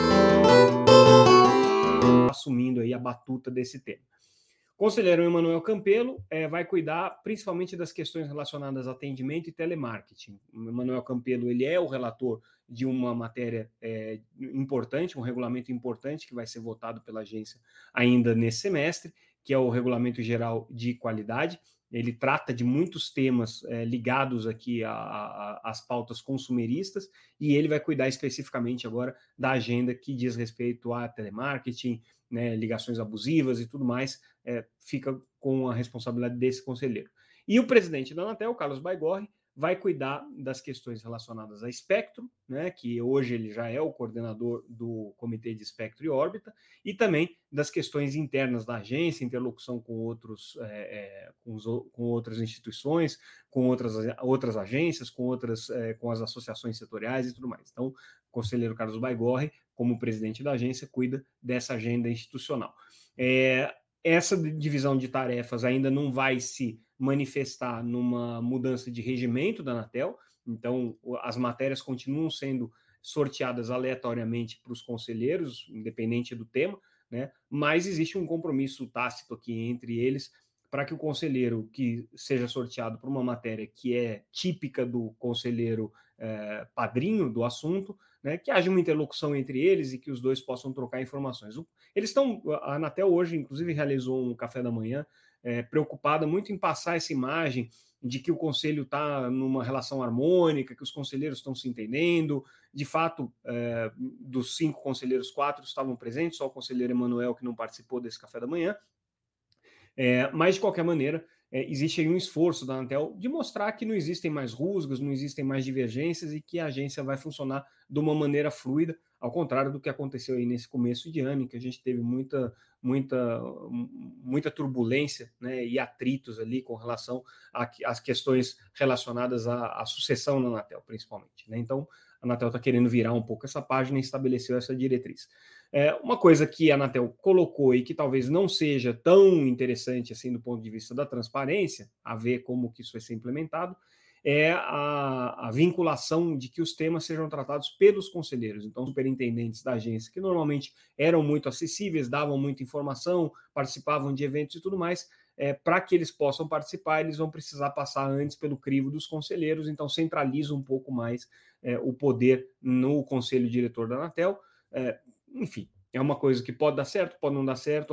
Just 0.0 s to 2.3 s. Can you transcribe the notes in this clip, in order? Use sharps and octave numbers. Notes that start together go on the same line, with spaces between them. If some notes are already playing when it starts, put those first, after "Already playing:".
Already playing: E2 A4 C5
G3
E2
A4
B2 G4 B4
B2
B2 A4 C5
B2 A4 C5
B2 F#4 A4
C4 E4 G4
A3
E2
B2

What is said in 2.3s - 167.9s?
assumindo aí a batuta desse tema. O conselheiro Emanuel Campelo é, vai cuidar principalmente das questões relacionadas a atendimento e telemarketing. O Emanuel Campelo ele é o relator de uma matéria é, importante, um regulamento importante que vai ser votado pela agência ainda nesse semestre, que é o Regulamento Geral de Qualidade ele trata de muitos temas é, ligados aqui às pautas consumeristas e ele vai cuidar especificamente agora da agenda que diz respeito a telemarketing, né, ligações abusivas e tudo mais, é, fica com a responsabilidade desse conselheiro. E o presidente da Anatel, Carlos Baigorre, vai cuidar das questões relacionadas a espectro, né, que hoje ele já é o coordenador do Comitê de Espectro e Órbita, e também das questões internas da agência, interlocução com outros, é, com, os, com, outras instituições, com outras, outras agências, com outras, é, com as associações setoriais e tudo mais. Então, o conselheiro Carlos Baigorre, como presidente da agência, cuida dessa agenda institucional. Essa divisão de tarefas ainda não vai se manifestar numa mudança de regimento da Anatel, então as matérias continuam sendo sorteadas aleatoriamente para os conselheiros, independente do tema, né? Mas existe um compromisso tácito aqui entre eles para que o conselheiro que seja sorteado por uma matéria que é típica do conselheiro é, padrinho do assunto, né, que haja uma interlocução entre eles e que os dois possam trocar informações. Eles estão, a Anatel hoje, inclusive, realizou um café da manhã é, preocupada muito em passar essa imagem de que o conselho está numa relação harmônica, que os conselheiros estão se entendendo. De fato, é, dos cinco conselheiros, quatro estavam presentes, só o conselheiro Emanuel que não participou desse café da manhã. É, mas, de qualquer maneira, é, existe aí um esforço da Anatel de mostrar que não existem mais rusgas, não existem mais divergências e que a agência vai funcionar de uma maneira fluida, ao contrário do que aconteceu aí nesse começo de ano, em que a gente teve muita, muita, muita turbulência né, e atritos ali com relação às questões relacionadas à, à, sucessão na Anatel, principalmente. Né? Então, a Anatel está querendo virar um pouco essa página e estabeleceu essa diretriz. É, uma coisa que a Anatel colocou e que talvez não seja tão interessante assim do ponto de vista da transparência, a ver como que isso vai ser implementado, é a, a, vinculação de que os temas sejam tratados pelos conselheiros. Então, superintendentes da agência, que normalmente eram muito acessíveis, davam muita informação, participavam de eventos e tudo mais, é, para que eles possam participar, eles vão precisar passar antes pelo crivo dos conselheiros, então centraliza um pouco mais é, o poder no conselho diretor da Anatel. É, enfim, é uma coisa que pode dar certo, pode não dar certo.